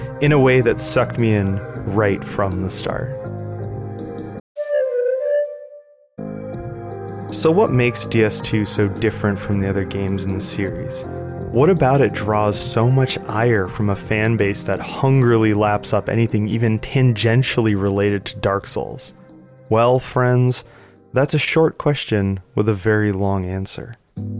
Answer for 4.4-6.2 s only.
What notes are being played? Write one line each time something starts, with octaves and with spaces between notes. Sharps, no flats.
D5
C5
B4
C5
D5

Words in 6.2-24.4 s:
So, what makes DS2 so different from the other games in the series? What about it draws so much ire from a fan base that hungrily laps up anything even tangentially related to Dark Souls? Well, friends, that's a short question with a very long answer.